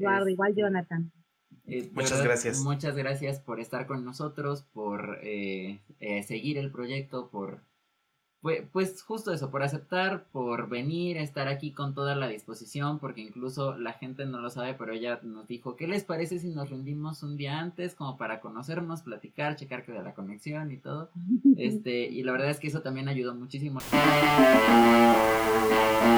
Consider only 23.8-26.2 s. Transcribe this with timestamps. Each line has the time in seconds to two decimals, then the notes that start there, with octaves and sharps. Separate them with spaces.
23.94 D3
24.04 D#3
24.08 D3
24.23 D3
24.38 C3
24.53 A2
24.68 A#2
24.82 A#2
25.12 A2
25.71 A2
26.02 A#2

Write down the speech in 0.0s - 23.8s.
Eduardo, igual este, Jonathan. Eh, muchas gracias. Muchas gracias por estar con nosotros, por eh, seguir el proyecto, por pues, pues justo eso, por aceptar, por venir, estar aquí con toda la disposición, porque incluso la gente no lo sabe, pero ella nos dijo, ¿qué les parece si nos rendimos un día antes como para conocernos, platicar, checar que de la conexión y todo? Este, y la verdad es que eso también ayudó muchísimo